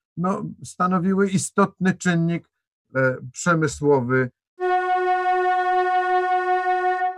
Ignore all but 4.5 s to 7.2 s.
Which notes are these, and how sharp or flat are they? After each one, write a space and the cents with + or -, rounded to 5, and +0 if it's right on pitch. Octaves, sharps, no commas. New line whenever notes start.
F#4 -20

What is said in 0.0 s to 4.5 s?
no, stanowiły istotny czynnik e, przemysłowy